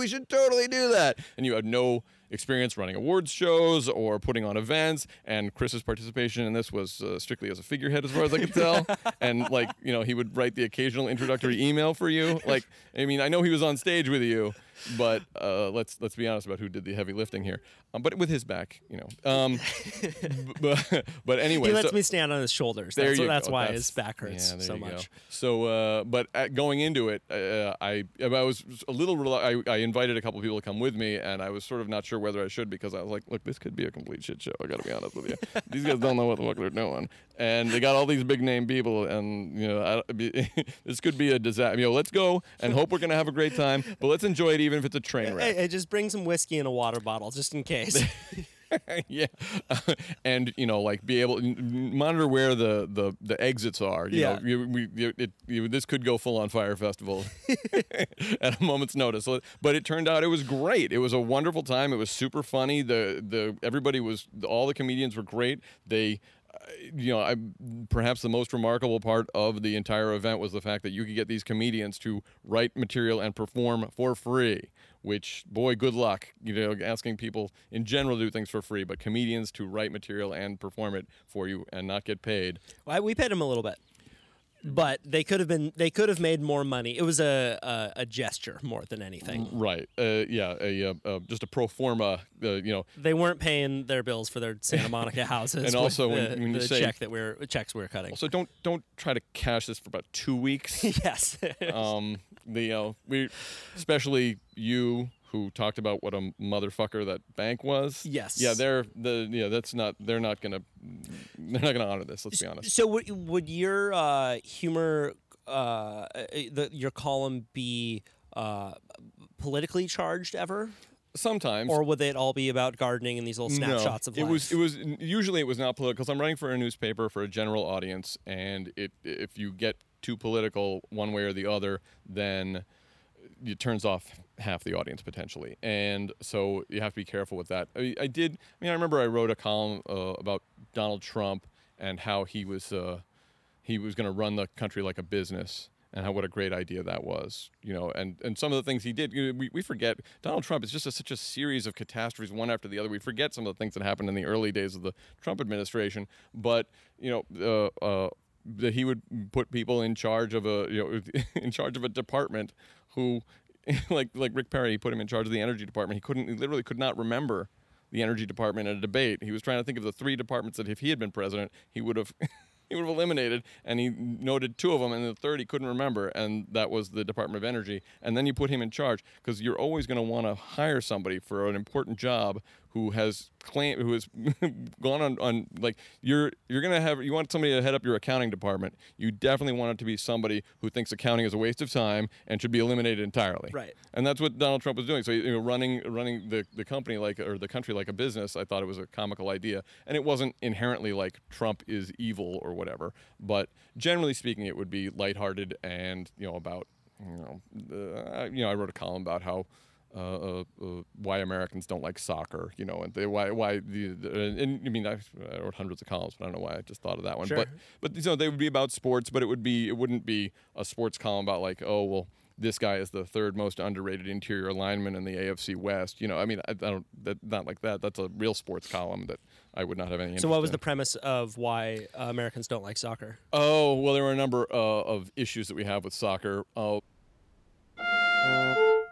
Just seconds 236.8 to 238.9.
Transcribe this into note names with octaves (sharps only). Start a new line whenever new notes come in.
F5
C3
A4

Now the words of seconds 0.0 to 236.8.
We should totally do that. And you had no experience running awards shows or putting on events. And Chris's participation in this was uh, strictly as a figurehead, as far as I could tell. and like, you know, he would write the occasional introductory email for you. Like, I mean, I know he was on stage with you, but uh, let's let's be honest about who did the heavy lifting here. Um, but with his back, you know. Um, but, but anyway, he lets so- me stand on his shoulders. That's, that's go. why That's- his back hurts yeah, so you go. much. So, uh, but at going into it, uh, I I was a little. Rel- I, I invited a couple people to come with me, and I was sort of not sure whether I should because I was like, look, this could be a complete shit show. I got to be honest with you. These guys don't know what the fuck they're doing, and they got all these big name people, and you know, I, this could be a disaster. You know, let's go and hope we're gonna have a great time, but let's enjoy it even if it's a train wreck. Hey, hey, just bring some whiskey in a water bottle just in case. yeah, and you know, like be able monitor where the the, the exits are. You Yeah. know, you, we, you, it, you, this could go full on Fyre Festival at a moment's notice. But it turned out it was great. It was a wonderful time. It was super funny. The the everybody was all the comedians were great. They. You know, I, perhaps the most remarkable part of the entire event was the fact that you could get these comedians to write material and perform for free. Which, boy, good luck. You know, asking people in general to do things for free, but comedians to write material and perform it for you and not get paid. Well, we paid them a little bit, but they could have been. They could have made more money. It was a a, a gesture more than anything. Right? Uh, yeah. A, uh, uh, just a pro forma. Uh, you know, They weren't paying their bills for their Santa Monica houses. And also when- the, when you the say- check that we're checks we are cutting. so don't don't try to cash this for about two weeks. yes. um, the you know, we, especially you who talked about what a motherfucker that bank was. Yes. Yeah, they're the yeah. That's not. They're not gonna. They're not gonna honor this. Let's be honest. So would would your uh, humor, uh, the, your column be uh, politically charged ever, Sometimes. or would it all be about gardening and these little snapshots of life? it was it was usually it was not political because I'm writing for a newspaper for a general audience, and it if you get too political one way or the other, then it turns off half the audience potentially, and so you have to be careful with that. I, I did. I mean, I remember I wrote a column uh, about Donald Trump and how he was uh, he was going to run the country like a business and how what a great idea that was you know and and some of the things he did you know, we, we forget donald trump is just a, such a series of catastrophes one after the other we forget some of the things that happened in the early days of the trump administration but you know uh, uh, that he would put people in charge of a you know in charge of a department who like like rick perry put him in charge of the energy department. He couldn't he literally could not remember the energy department in a debate. He was trying to think of the three departments that if he had been president he would have he would have eliminated and he noted two of them and the third he couldn't remember and that was the department of energy. And then you put him in charge because you're always going to want to hire somebody for an important job who has claim who has gone on on like you're you're gonna have you want somebody to head up your accounting department. You definitely want it to be somebody who thinks accounting is a waste of time and should be eliminated entirely. Right. And that's what Donald Trump was doing. So you know, running running the, the company like or the country like a business, I thought it was a comical idea, and it wasn't inherently like Trump is evil or whatever. But generally speaking, it would be lighthearted and you know about you know uh, you know I wrote a column about how. Uh, uh, uh, why Americans don't like soccer, you know, and they, why why the, and I mean I, I wrote hundreds of columns, but I don't know why I just thought of that one. Sure. But but you know they would be about sports, but it would be it wouldn't be a sports column about like oh well this guy is the third most underrated interior lineman in the AFC West. You know, I mean I, I don't that not like that. That's a real sports column that I would not have any. So, what was in. the premise of why uh, Americans don't like soccer? Oh well, there are a number uh, of issues that we have with soccer, uh,